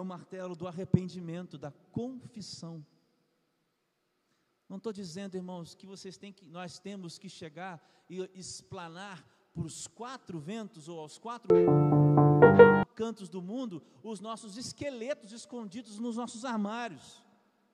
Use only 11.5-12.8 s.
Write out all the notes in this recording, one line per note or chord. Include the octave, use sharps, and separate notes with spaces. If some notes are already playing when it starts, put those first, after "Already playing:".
Already playing: F3 A4
D3
D3
D3
G2 A#4
A#4